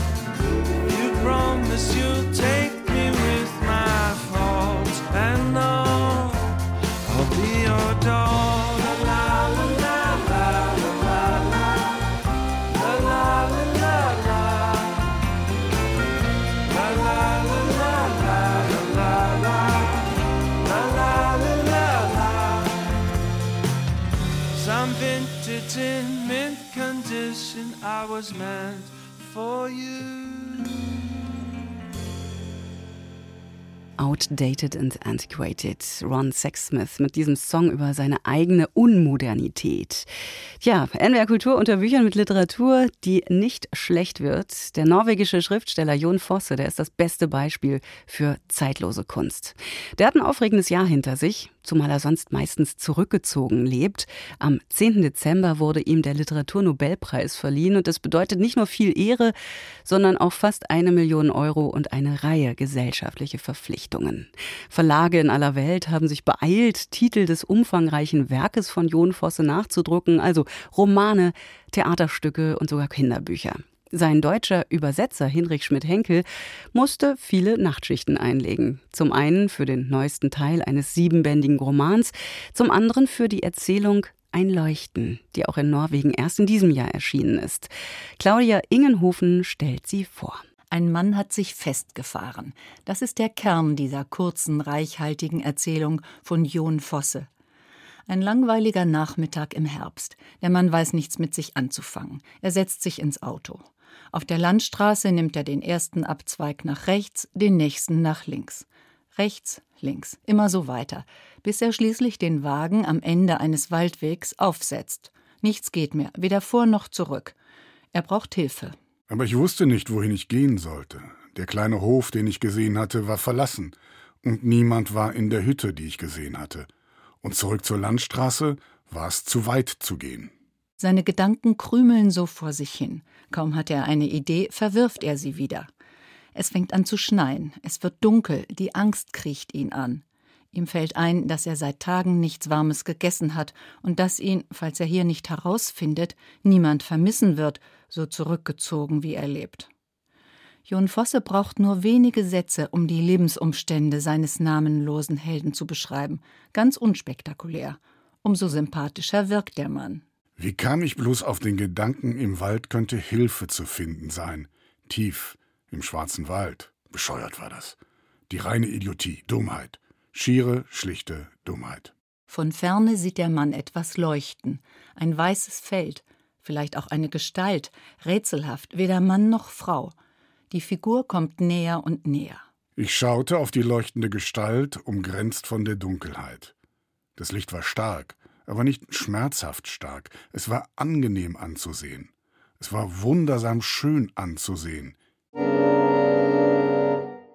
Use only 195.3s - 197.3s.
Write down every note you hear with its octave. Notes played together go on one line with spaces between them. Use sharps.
G2 C#3 B3 D4 A#4 A#5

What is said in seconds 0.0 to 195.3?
Condition. I was meant for you. Outdated and Antiquated. Ron Sexsmith mit diesem Song über seine eigene Unmodernität. Ja, NWR Kultur unter Büchern mit Literatur, die nicht schlecht wird. Der norwegische Schriftsteller Jon Fosse, der ist das beste Beispiel für zeitlose Kunst. Der hat ein aufregendes Jahr hinter sich, zumal er sonst meistens zurückgezogen lebt. Am 10. Dezember wurde ihm der Literaturnobelpreis verliehen und das bedeutet nicht nur viel Ehre, sondern auch fast eine Million Euro und eine Reihe gesellschaftliche Verpflichtungen. Verlage in aller Welt haben sich beeilt, Titel des umfangreichen Werkes von Jon Fosse nachzudrucken, also Romane, Theaterstücke und sogar Kinderbücher. Sein deutscher Übersetzer Hinrich Schmidt-Henkel musste viele Nachtschichten einlegen. Zum einen für den neuesten Teil eines siebenbändigen Romans, zum anderen für die Erzählung Ein Leuchten, die auch in Norwegen erst in diesem Jahr erschienen ist. Claudia Ingenhofen stellt sie vor. Ein Mann hat sich festgefahren. Das ist der Kern dieser kurzen, reichhaltigen Erzählung von Jon Fosse. Ein langweiliger Nachmittag im Herbst. Der Mann weiß nichts mit sich anzufangen. Er setzt sich ins Auto. Auf der Landstraße nimmt er den ersten Abzweig nach rechts, den nächsten nach links. Rechts, links, immer so weiter, bis er schließlich den Wagen am Ende eines Waldwegs aufsetzt. Nichts geht mehr, weder vor noch zurück. Er braucht Hilfe. Aber ich wusste nicht, wohin ich gehen sollte. Der kleine Hof, den ich gesehen hatte, war verlassen, und niemand war in der Hütte, die ich gesehen hatte. Und zurück zur Landstraße war es zu weit zu gehen. Seine Gedanken krümeln so vor sich hin. Kaum hat er eine Idee, verwirft er sie wieder. Es fängt an zu schneien, es wird dunkel, die Angst kriecht ihn an. Ihm fällt ein, dass er seit Tagen nichts Warmes gegessen hat und dass ihn, falls er hier nicht herausfindet, niemand vermissen wird, so zurückgezogen wie er lebt. Jon Fosse braucht nur wenige Sätze, um die Lebensumstände seines namenlosen Helden zu beschreiben. Ganz unspektakulär. Umso sympathischer wirkt der Mann. Wie kam ich bloß auf den Gedanken, im Wald könnte Hilfe zu finden sein? Tief, im schwarzen Wald. Bescheuert war das. Die reine Idiotie, Dummheit. Schiere, schlichte Dummheit. Von ferne sieht der Mann etwas leuchten. Ein weißes Feld, vielleicht auch eine Gestalt, rätselhaft, weder Mann noch Frau. Die Figur kommt näher und näher. Ich schaute auf die leuchtende Gestalt, umgrenzt von der Dunkelheit. Das Licht war stark, aber nicht schmerzhaft stark. Es war angenehm anzusehen. Es war wundersam schön anzusehen.